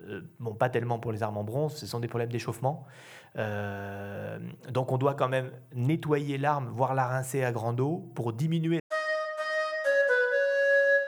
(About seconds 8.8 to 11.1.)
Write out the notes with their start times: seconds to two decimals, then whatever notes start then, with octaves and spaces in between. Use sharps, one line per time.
8.91 D#5
9.38 D#5
9.84 C#5
10.08 B4
10.31 C#5